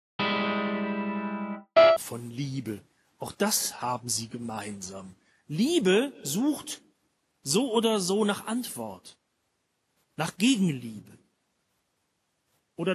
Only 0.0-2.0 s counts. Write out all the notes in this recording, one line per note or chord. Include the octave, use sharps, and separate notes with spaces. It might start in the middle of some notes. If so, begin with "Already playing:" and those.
G3 G#3 E4
F4 G#4 D5 E5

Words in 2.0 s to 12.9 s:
von Liebe, auch das haben sie gemeinsam. Liebe sucht so oder so nach Antwort, nach Gegenliebe oder